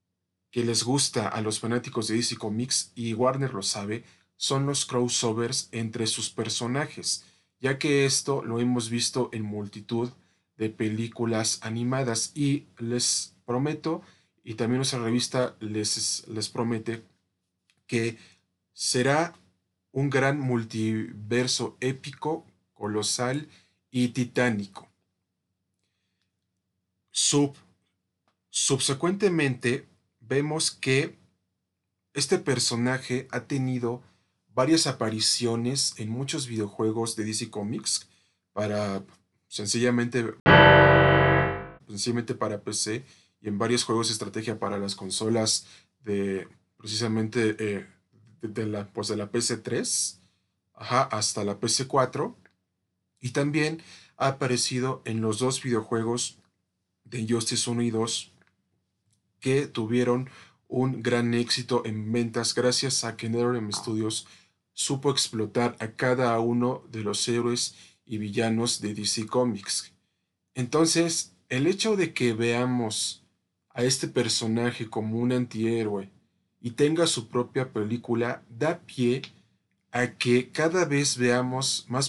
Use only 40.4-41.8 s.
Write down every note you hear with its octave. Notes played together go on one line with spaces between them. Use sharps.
F#1 E3 G3 A5